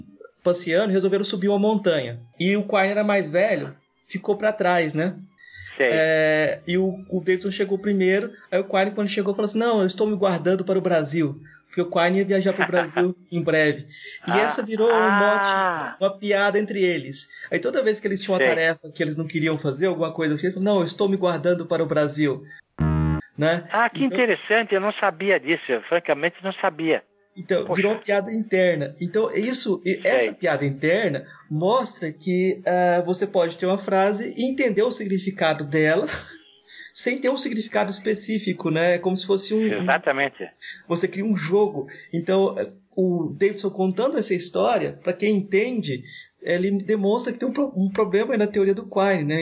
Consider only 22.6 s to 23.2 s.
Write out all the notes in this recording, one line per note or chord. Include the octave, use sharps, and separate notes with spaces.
D#2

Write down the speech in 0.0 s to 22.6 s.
passeando e resolveram subir uma montanha. E o Quine era mais velho, ficou para trás, né? É, e o, o Davidson chegou primeiro. Aí o Quine, quando chegou, falou assim: Não, eu estou me guardando para o Brasil porque o Quine ia viajar para o Brasil em breve. E ah, essa virou um mote, ah. uma piada entre eles. Aí toda vez que eles tinham uma tarefa que eles não queriam fazer, alguma coisa assim, eles falaram, não, eu estou me guardando para o Brasil.